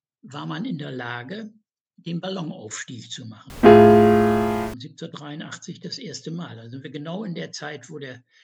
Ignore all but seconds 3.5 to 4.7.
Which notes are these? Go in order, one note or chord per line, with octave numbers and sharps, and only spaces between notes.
A2 F4 G#4